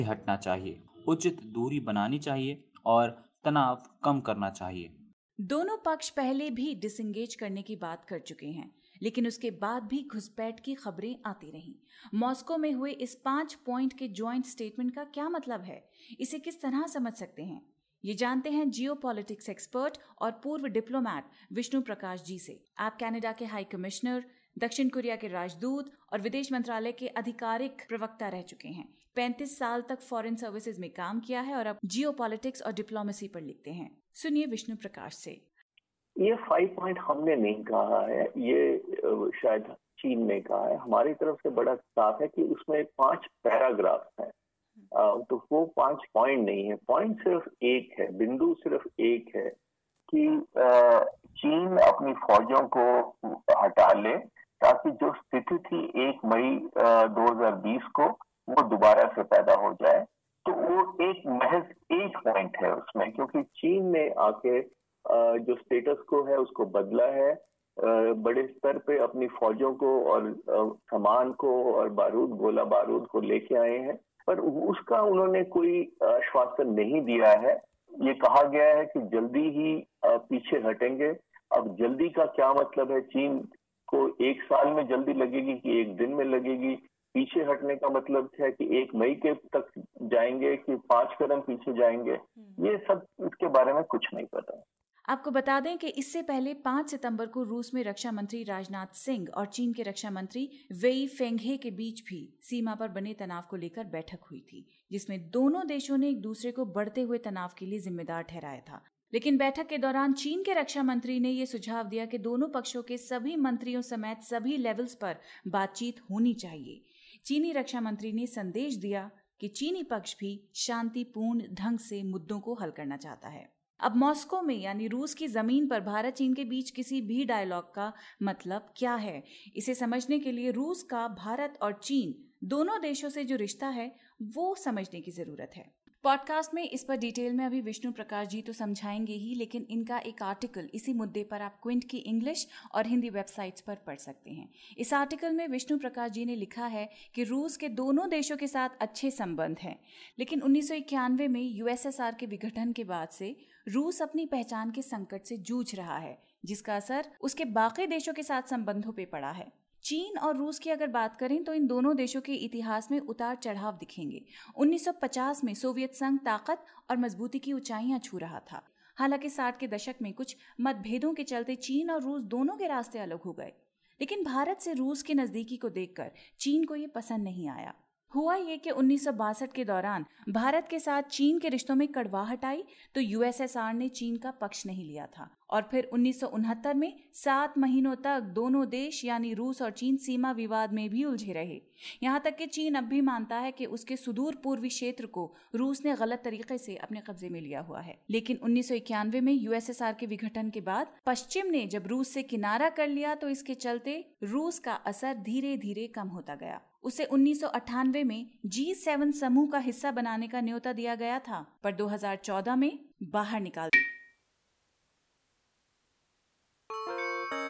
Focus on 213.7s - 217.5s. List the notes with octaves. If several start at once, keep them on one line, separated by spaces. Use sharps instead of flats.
A#6 D7
A4 C#6 E6
F4 A#4 C5
G6 C#7
C#4 A#4 D#5 E6 G#6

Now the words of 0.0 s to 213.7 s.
हटना चाहिए, उचित दूरी बनानी चाहिए और तनाव कम करना चाहिए। दोनों पक्ष पहले भी डिसंगेज करने की बात कर चुके हैं, लेकिन उसके बाद भी घुसपैठ की खबरें आती रहीं। मॉस्को में हुए इस पाँच पॉइंट के ज्वाइंट स्टेटमेंट का क्या मतलब है? इसे किस तरह समझ सकते हैं? ये जानते हैं जियो पॉलिटिक्स एक्सपर्ट और पूर्व डिप्लोमैट विष्णु प्रकाश जी से। आप कनाडा के हाई कमिश्नर दक्षिण कोरिया के राजदूत और विदेश मंत्रालय के आधिकारिक प्रवक्ता रह चुके हैं। 35 साल तक फॉरेन सर्विसेज़ में काम किया है और अब जियो और डिप्लोमेसी पर लिखते हैं। सुनिए विष्णु प्रकाश से। ये फाइव पॉइंट हमने नहीं कहा है, ये शायद चीन ने कहा है। हमारी तरफ़ से बड़ा साफ़ है कि उसमें पाँच पैराग्राफ है। तो वो पाँच पॉइंट नहीं है। पॉइंट सिर्फ़ एक है, बिंदु सिर्फ़ एक है कि चीन अपनी फौजों को हटा ले ताकि जो स्थिति थी एक मई 2020 को, वो दोबारा से पैदा हो जाए। तो वो एक महज एक पॉइंट है उसमें, क्योंकि चीन ने आके जो स्टेटस को है उसको बदला है। बड़े स्तर पे अपनी फौजों को और सामान को और बारूद, गोला बारूद को लेके आए हैं। पर उसका उन्होंने कोई आश्वासन नहीं दिया है। ये कहा गया है कि जल्दी ही पीछे हटेंगे। अब जल्दी का क्या मतलब है? चीन को एक साल में जल्दी लगेगी कि एक दिन में लगेगी? पीछे हटने का मतलब है कि एक मई के तक जाएँगे कि पाँच कदम पीछे जाएँगे? हम्म। ये सब इसके बारे में कुछ नहीं पता। आपको बता दें कि इससे पहले 5 सितंबर को रूस में रक्षा मंत्री राजनाथ सिंह और चीन के रक्षा मंत्री वेई फेंगहे के बीच भी सीमा पर बने तनाव को लेकर बैठक हुई थी जिसमें दोनों देशों ने एक दूसरे को बढ़ते हुए तनाव के लिए जिम्मेदार ठहराया था। लेकिन बैठक के दौरान चीन के रक्षा मंत्री ने यह सुझाव दिया कि दोनों पक्षों के सभी मंत्रियों समेत सभी लेवल्स पर बातचीत होनी चाहिए। चीनी रक्षा मंत्री ने संदेश दिया कि चीनी पक्ष भी शांतिपूर्ण ढंग से मुद्दों को हल करना चाहता है। अब मॉस्को में यानी रूस की ज़मीन पर भारत चीन के बीच किसी भी डायलॉग का मतलब क्या है? इसे समझने के लिए रूस का, भारत और चीन दोनों देशों से जो रिश्ता है, वो समझने की ज़रूरत है। पॉडकास्ट में इस पर डिटेल में अभी विष्णु प्रकाश जी तो समझाएँगे ही, लेकिन इनका एक आर्टिकल इसी मुद्दे पर आप क्विंट की इंग्लिश और हिंदी वेबसाइट्स पर पढ़ सकते हैं। इस आर्टिकल में विष्णु प्रकाश जी ने लिखा है कि रूस के दोनों देशों के साथ अच्छे संबंध हैं, लेकिन उन्नीस सौ इक्यानवे में यूएसएसआर के विघटन के बाद से रूस अपनी पहचान के संकट से जूझ रहा है, जिसका असर उसके बाकी देशों के साथ संबंधों पर पड़ा है। चीन और रूस की अगर बात करें तो इन दोनों देशों के इतिहास में उतार चढ़ाव दिखेंगे। 1950 में सोवियत संघ ताकत और मजबूती की ऊंचाइयाँ छू रहा था। हालाँकि साठ के दशक में कुछ मतभेदों के चलते चीन और रूस दोनों के रास्ते अलग हो गए। लेकिन भारत से रूस के नजदीकी को देखकर चीन को ये पसंद नहीं आया। हुआ ये कि उन्नीस सौ बासठ के दौरान भारत के साथ चीन के रिश्तों में कड़वाहट आई तो यूएसएसआर ने चीन का पक्ष नहीं लिया था। और फिर उन्नीस सौ उनहत्तर में सात महीनों तक दोनों देश, यानी रूस और चीन, सीमा विवाद में भी उलझे रहे। यहाँ तक कि चीन अब भी मानता है कि उसके सुदूर पूर्वी क्षेत्र को रूस ने गलत तरीके से अपने कब्जे में लिया हुआ है। लेकिन उन्नीस सौ इक्यानवे में यूएसएसआर के विघटन के बाद पश्चिम ने जब रूस से किनारा कर लिया तो इसके चलते रूस का असर धीरे धीरे कम होता गया। उसे उन्नीस सौ अठानवे में जी सेवन समूह का हिस्सा बनाने का न्योता दिया गया था, पर 2014 में बाहर निकाल